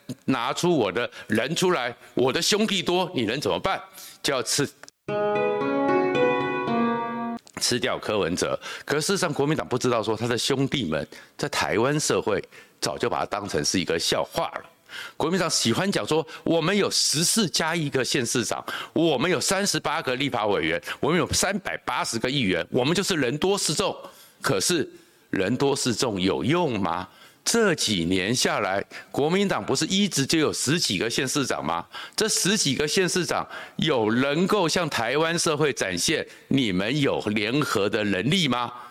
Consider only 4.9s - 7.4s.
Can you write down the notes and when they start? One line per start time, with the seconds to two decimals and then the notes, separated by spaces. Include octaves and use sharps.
5.08 G#3
5.35 B4
5.61 C#4
5.88 F#4
6.15 B4
6.40 B4
6.67 A#3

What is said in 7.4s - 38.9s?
吃掉柯文哲。可事实上，国民党不知道说他的兄弟们在台湾社会早就把他当成是一个笑话了。国民党喜欢讲说，我们有十四加一个县市长，我们有三十八个立法委员，我们有三百八十个议员，我们就是人多势众。可是人多势众有用吗？这几年下来，国民党不是一直就有十几个县市长吗？这十几个县市长有能够向台湾社会展现你们有联合的能力吗？